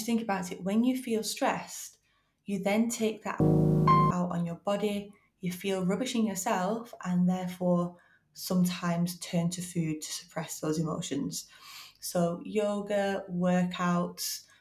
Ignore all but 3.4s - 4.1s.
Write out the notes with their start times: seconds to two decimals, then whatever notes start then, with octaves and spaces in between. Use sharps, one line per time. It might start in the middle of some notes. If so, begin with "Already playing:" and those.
Already playing: G#1 G#2 D#3 F#3 A#3
3.87 C6